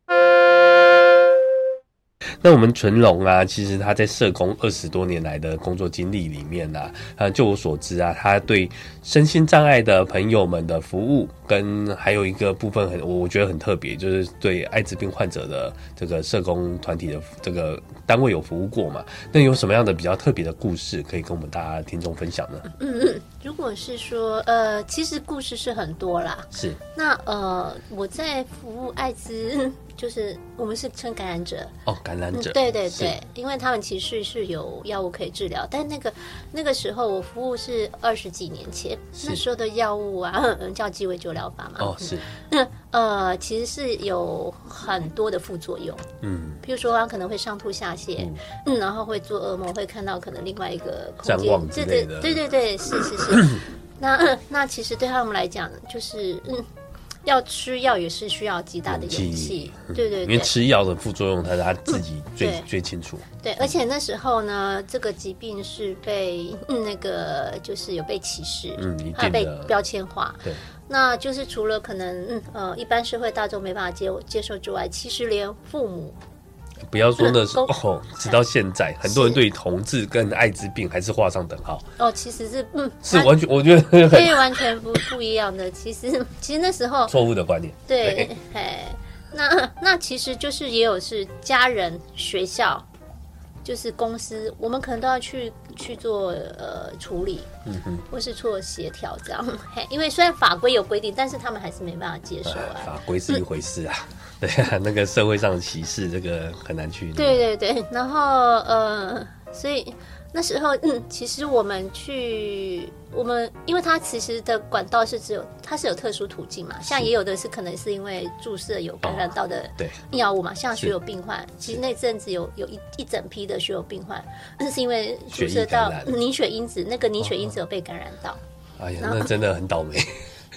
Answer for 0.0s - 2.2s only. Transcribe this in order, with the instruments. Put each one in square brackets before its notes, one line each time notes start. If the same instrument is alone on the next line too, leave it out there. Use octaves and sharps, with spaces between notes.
[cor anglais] F4 [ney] C5